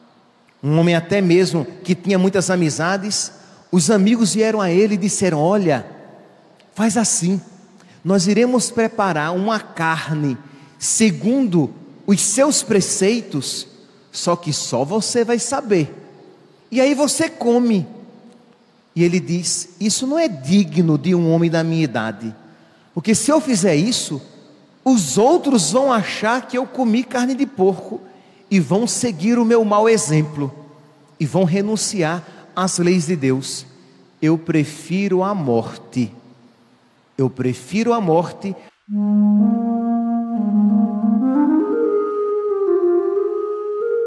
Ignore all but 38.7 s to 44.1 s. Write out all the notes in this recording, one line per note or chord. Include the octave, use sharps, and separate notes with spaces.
G#3
A#3
G#3
G#3
A#3
G#3
A#3
C4
D4
D#4
G#4
A#4
G#4
G#4
G4
F4
G4
F4
G4
G#4
A#4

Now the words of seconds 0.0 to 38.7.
um homem até mesmo que tinha muitas amizades, os amigos vieram a ele e disseram: Olha, faz assim, nós iremos preparar uma carne segundo os seus preceitos, só que só você vai saber. E aí você come. E ele diz: Isso não é digno de um homem da minha idade. Porque se eu fizer isso, os outros vão achar que eu comi carne de porco e vão seguir o meu mau exemplo e vão renunciar às leis de Deus. Eu prefiro a morte. Eu prefiro a morte